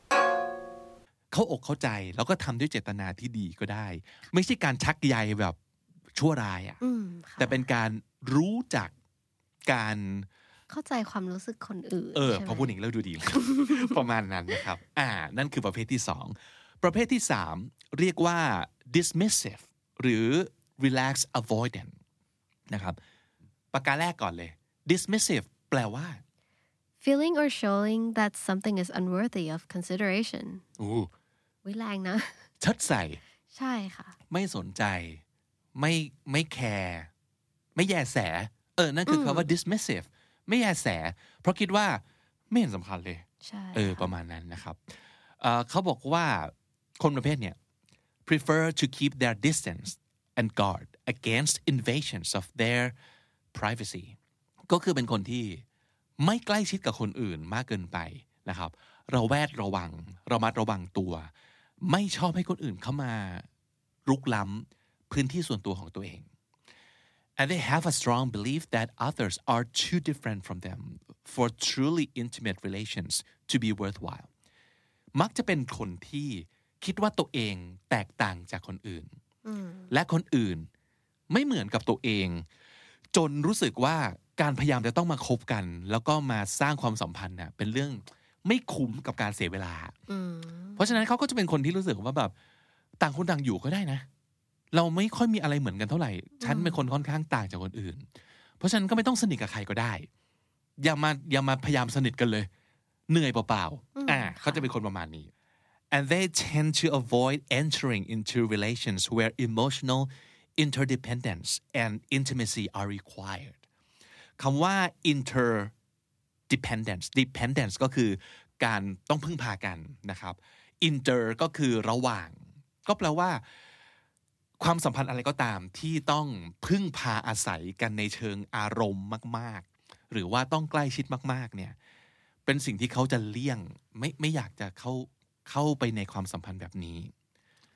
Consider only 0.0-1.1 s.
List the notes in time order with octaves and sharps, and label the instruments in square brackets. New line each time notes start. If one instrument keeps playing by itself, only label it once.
[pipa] F3 A#3 F#4 C#5